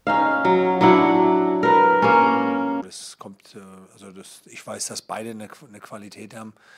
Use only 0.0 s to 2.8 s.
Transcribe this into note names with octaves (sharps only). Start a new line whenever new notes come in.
C#4 D#4 F5
F#3
F#3 D4 E4 F#5
A#4 B4
A#3 C#4